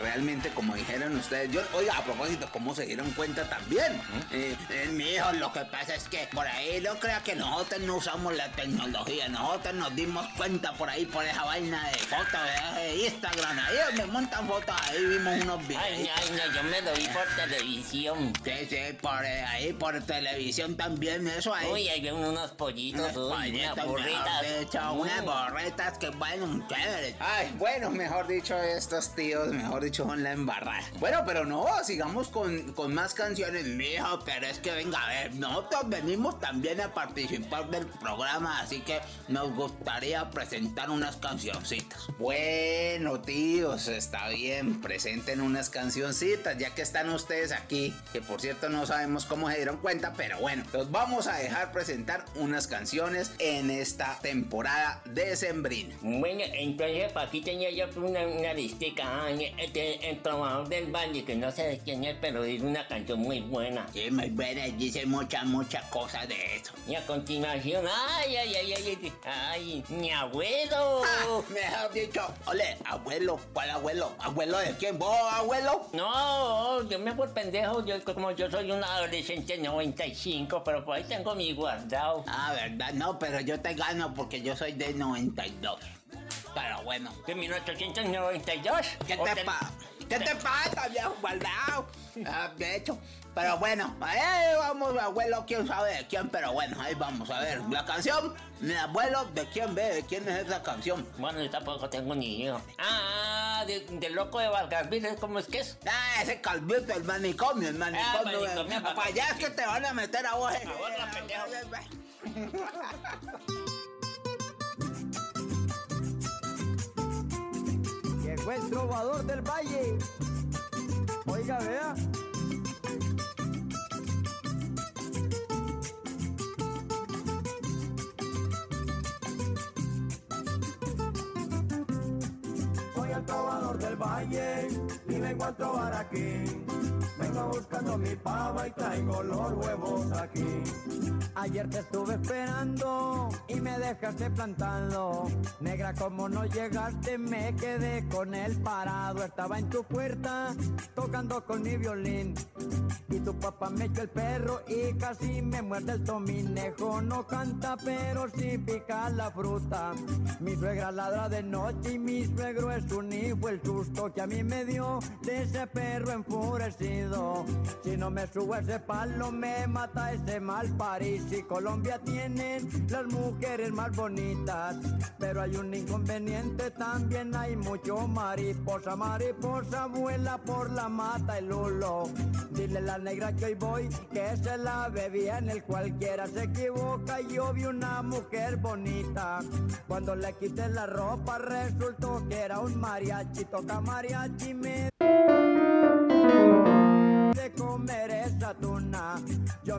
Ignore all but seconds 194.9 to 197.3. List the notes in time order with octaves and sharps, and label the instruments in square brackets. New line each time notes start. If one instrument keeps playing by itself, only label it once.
[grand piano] E4 [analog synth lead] F4
[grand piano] D4 [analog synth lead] F4
[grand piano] D#4
D4
[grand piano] C4 [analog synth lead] E4
[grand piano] B3
[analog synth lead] D#4
[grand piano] G#3
G3
[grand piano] F3 [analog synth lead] A#3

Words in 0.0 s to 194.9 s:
realmente, como dijeron ustedes, yo, oiga, a propósito, ¿cómo se dieron cuenta también? Eh, eh, mi hijo, lo que pasa es que por ahí no crea que nosotros no usamos la tecnología, nosotros nos dimos cuenta por ahí, por esa vaina de fotos de Instagram, ahí me montan fotos, ahí vimos unos videos. Ay, ay, no, yo me lo vi por televisión. Sí, sí, por eh, ahí, por televisión también, eso ahí. Uy, ahí ven unos pollitos, uy, unas Pollitos, burritas. mejor dicho, unas borretas que bueno, chévere. Ay, bueno, mejor dicho, estos tíos, mejor dicho, son la embarrada. Bueno, pero no, sigamos con, con más canciones, mijo, pero es que venga, a ver, nosotros venimos también a participar del programa, así que nos gustaría presentar unas cancioncitas. Bueno, tíos, está bien, presenten unas cancioncitas, ya que están ustedes aquí, que por cierto no sabemos cómo se dieron cuenta, pero bueno, los vamos a dejar presentar unas canciones en esta temporada decembrina. Bueno, entonces para aquí tenía yo una, una listica. Este, el trovador del valle, que no sé de quién es, pero es una canción muy buena. Sí, muy buena, dice muchas, muchas cosas de eso. Y a continuación, ay, ay, ay, ay, ay, ay, mi abuelo. Ah, mejor dicho, ole, abuelo, ¿cuál abuelo? ¿Abuelo de quién? ¿Vos, abuelo? No, yo me por pendejo, yo como yo soy un adolescente 95, pero por ahí tengo mi guardado. Ah, verdad, no, pero yo te gano porque yo soy de 92. Pero bueno. ¿De 1892? ¿Qué ¿O te te- pasa? ¿Qué te pasa, viejo guardado? Ah, de hecho, pero bueno, ahí vamos, abuelo, quién sabe de quién, pero bueno, ahí vamos a ver. La canción, mi abuelo, ¿de quién ve? ¿De quién es esa canción? Bueno, yo tampoco tengo ni idea. Ah, de, del loco de Valgasville, ¿cómo es que es? Ah, ese calvito, el manicomio, el manicomio. Ah, manicomio, para allá es que te van a meter a vos. Llegó el trovador del valle. Oiga, vea. El trovador del valle y vengo a trobar aquí. Vengo buscando mi pava y traigo los huevos aquí. Ayer te estuve esperando y me dejaste plantando. Negra, como no llegaste, me quedé con él parado. Estaba en tu puerta tocando con mi violín. Y tu papá me echó el perro y casi me muerde el tominejo. No canta, pero sí pica la fruta. Mi suegra ladra de noche y mi suegro es un hijo. El susto que a mí me dio de ese perro enfurecido. Si no me subo a ese palo, me mata ese mal París. Y Colombia tienen las mujeres más bonitas. Pero hay un inconveniente, también hay mucho mariposa. Mariposa vuela por la mata el lulo. Dile la negra que hoy voy, que se la bebía en el cualquiera se equivoca. Yo vi una mujer bonita. Cuando le quité la ropa, resultó que era un mariachi. Toca mariachi, me